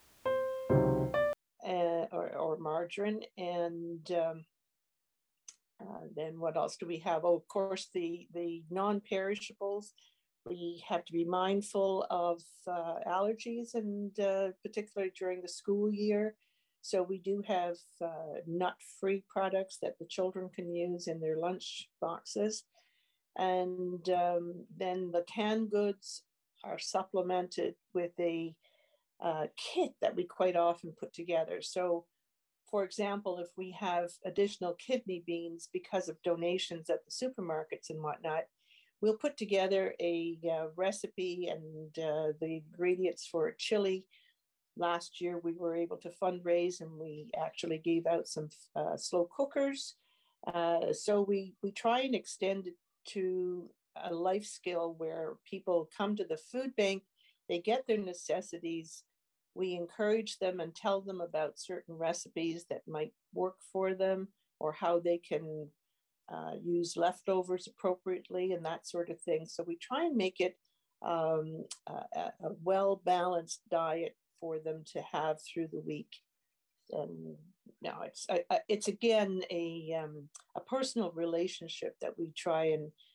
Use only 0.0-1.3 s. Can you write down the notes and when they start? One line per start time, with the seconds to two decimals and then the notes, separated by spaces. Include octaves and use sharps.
0.25 C5
0.69 C#2 C3 D#3 F#3 C5
1.14 D5